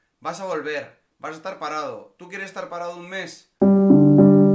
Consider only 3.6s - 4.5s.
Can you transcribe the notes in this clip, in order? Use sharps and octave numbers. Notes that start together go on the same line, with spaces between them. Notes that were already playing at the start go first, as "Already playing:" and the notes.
G3
D3
G3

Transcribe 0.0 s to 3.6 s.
Vas a volver. Vas a estar parado. ¿Tú quieres estar parado un mes?